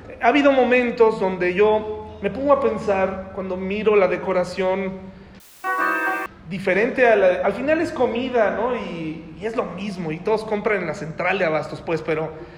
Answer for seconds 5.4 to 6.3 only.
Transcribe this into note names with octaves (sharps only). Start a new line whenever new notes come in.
F#4 B4
D#4 E4 C5 D5
F#3